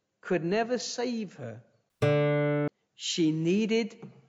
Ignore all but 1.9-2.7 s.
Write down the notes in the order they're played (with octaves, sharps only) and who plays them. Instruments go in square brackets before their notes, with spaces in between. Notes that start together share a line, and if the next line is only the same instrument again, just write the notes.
[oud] D3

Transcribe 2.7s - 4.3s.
She needed